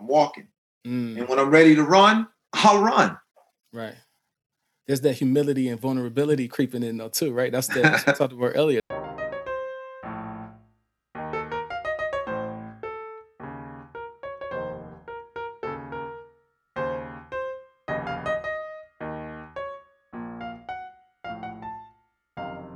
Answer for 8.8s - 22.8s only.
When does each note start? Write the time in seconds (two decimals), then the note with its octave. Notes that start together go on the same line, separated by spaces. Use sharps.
8.90 C#2 C3 D#3 C#5
9.04 F5
9.18 D#5
9.32 C#5
9.46 C5
10.03 A#1 A2
11.15 D#2 D#3
11.33 A4
11.52 A#4
11.70 F5
11.85 D#5
11.99 D#5
12.13 C#5
12.27 A1 A2 C5
12.83 A4
13.40 D#2 C#3
13.95 A#4
14.23 C#5
14.41 C#5
14.51 F1 D#2 D#3 C5
15.08 A#4
15.36 A#4
15.63 D#2 C#3 A4
15.92 A#4
16.76 D#2 C#3 C5
17.32 C5
17.88 F1 D#2 C#3 D#5
18.07 F5
18.26 D#5
18.44 D#5
19.00 D#2 D#3
19.56 C#5
20.13 A#1 A#2
20.41 F5
20.69 F#5
21.24 A#1 A2 F5
21.43 F#5
21.62 A5
22.37 F#1 F2 C3 D#3 F5